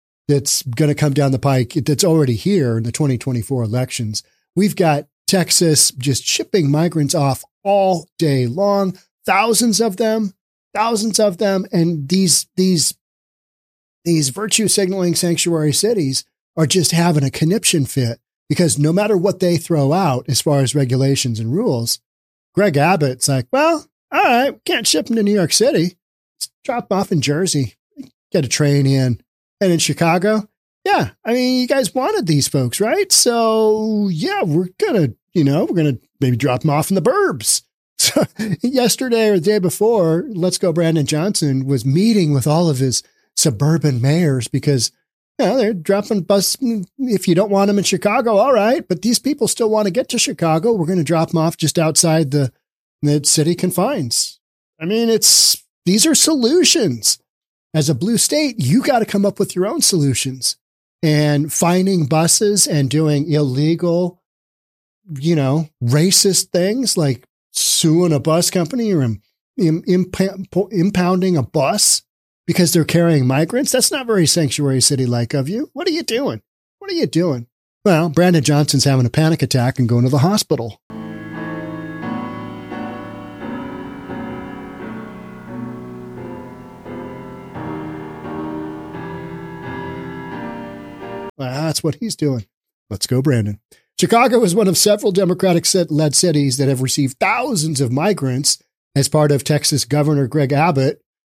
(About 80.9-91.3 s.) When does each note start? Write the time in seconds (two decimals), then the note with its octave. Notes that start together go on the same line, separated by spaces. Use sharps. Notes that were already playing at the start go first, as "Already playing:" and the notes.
Already playing: A2 E3 A3 C4 D#4
81.33 A2 E3 A3 C4 D#4
82.02 A2 F#3 B3 D4 F#4
82.70 A2 F#3 B3 D4 F#4
83.40 E1 D2 C#3 F#3 B3
84.09 E1 D2 C#3 F#3 B3
84.79 B1 B2 F#3 A3
85.47 B1 B2 F#3 A3
86.16 F2 C3 F3 G#3 B3
86.85 F2 C3 F3 G#3 B3
87.54 E1 D#2 D#3 G3 A#3
88.24 E1 D#2 D#3 G3 A#3
88.93 F2 C3 E3
89.62 F2 C3 E3
90.31 A#2 G3 A#3 D4 G4
91.00 A#2 G3 A#3 D4 G4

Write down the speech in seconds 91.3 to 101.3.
That's what he's doing. Let's go, Brandon. Chicago is one of several Democratic led cities that have received thousands of migrants as part of Texas Governor Greg Abbott